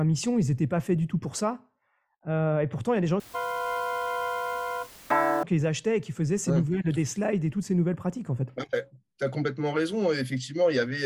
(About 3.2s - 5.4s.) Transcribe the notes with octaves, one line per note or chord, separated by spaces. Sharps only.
B4 F5 C6
D3 E4 A5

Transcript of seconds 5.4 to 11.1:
qui les achetaient et qui faisaient ces nouvelles, des slides et toutes ces nouvelles pratiques, en fait. Tu as complètement raison. Effectivement, il y avait,